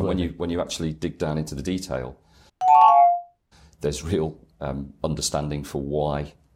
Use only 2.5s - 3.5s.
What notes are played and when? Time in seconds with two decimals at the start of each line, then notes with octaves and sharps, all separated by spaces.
2.61 F#5
2.68 A5
2.75 C#6
2.81 G#5
2.88 F5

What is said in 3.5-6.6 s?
there's real um, understanding for why